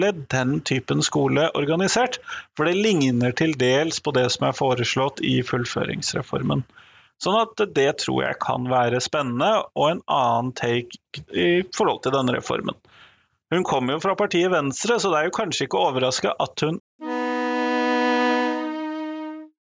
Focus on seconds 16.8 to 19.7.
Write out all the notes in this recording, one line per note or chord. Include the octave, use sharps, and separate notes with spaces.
B3 D#4